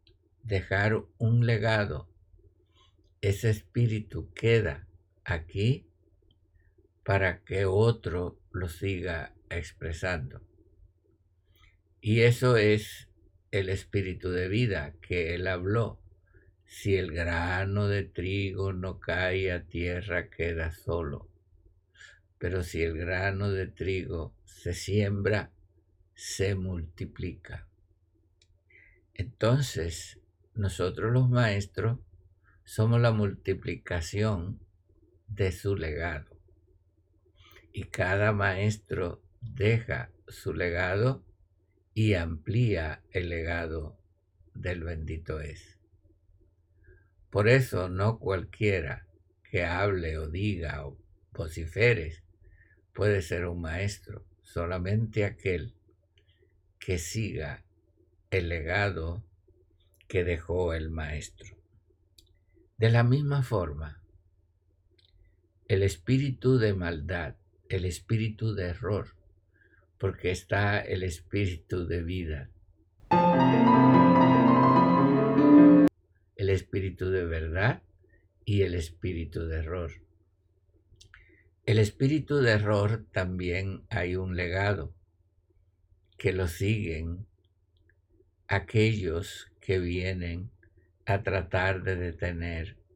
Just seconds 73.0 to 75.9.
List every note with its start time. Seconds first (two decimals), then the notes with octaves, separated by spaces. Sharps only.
73.11 F3 A5
73.33 C3
73.39 A#5
73.53 A#3
73.67 B5
73.74 C3
73.94 F3 B5
74.15 C3 B5
74.21 A#5
74.34 A#3
74.48 C6
74.55 C3 B5
74.63 C6
74.76 F3 B5
74.96 C#3
75.16 A3
75.38 D4
75.58 F3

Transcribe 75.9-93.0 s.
el espíritu de verdad y el espíritu de error. El espíritu de error también hay un legado que lo siguen aquellos que vienen a tratar de detener